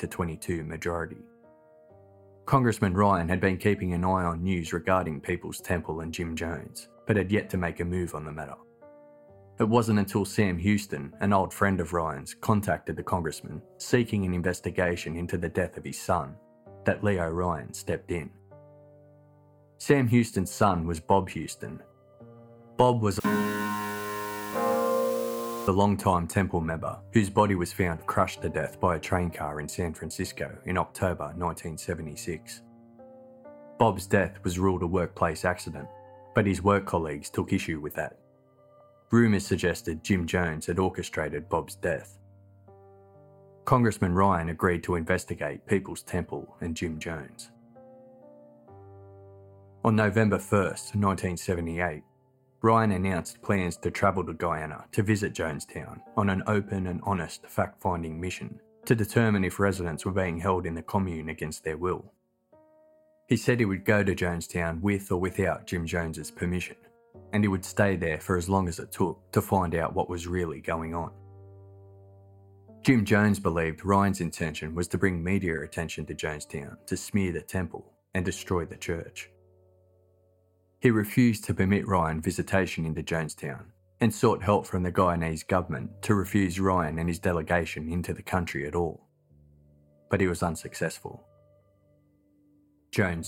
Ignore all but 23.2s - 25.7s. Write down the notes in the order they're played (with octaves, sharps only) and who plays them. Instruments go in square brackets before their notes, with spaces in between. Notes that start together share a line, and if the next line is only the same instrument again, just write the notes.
[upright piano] G#2
[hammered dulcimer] A#2 C5 D5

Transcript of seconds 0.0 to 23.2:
to 22 majority. Congressman Ryan had been keeping an eye on news regarding People's Temple and Jim Jones, but had yet to make a move on the matter. It wasn't until Sam Houston, an old friend of Ryan's, contacted the congressman seeking an investigation into the death of his son that Leo Ryan stepped in. Sam Houston's son was Bob Houston. Bob was